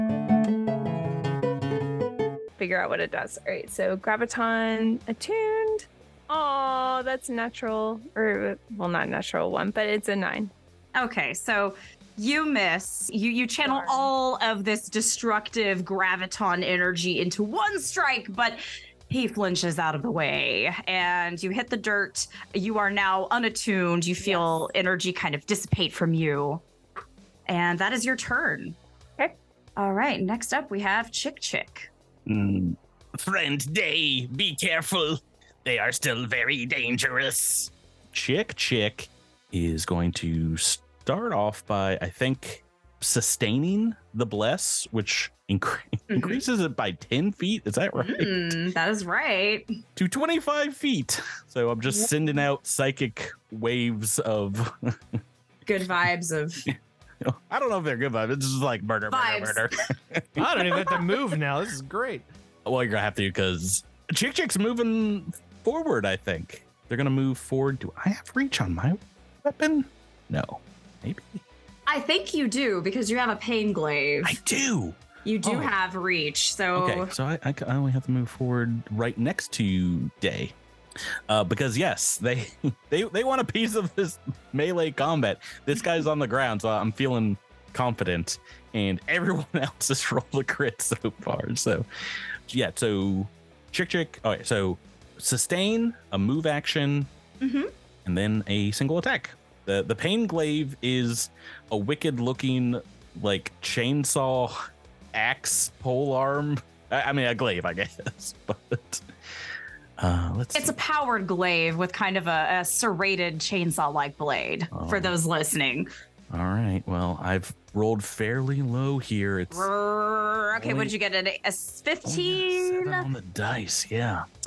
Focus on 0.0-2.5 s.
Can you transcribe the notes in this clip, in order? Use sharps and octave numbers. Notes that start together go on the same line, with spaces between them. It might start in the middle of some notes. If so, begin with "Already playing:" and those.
Already playing: A3
D3 D5
A3 F#5
A3 E5
C#3 E5
E3 E5
C#3
C#3
C#3 B4
C#3
A4
C#3
B3 B4
C#3 A4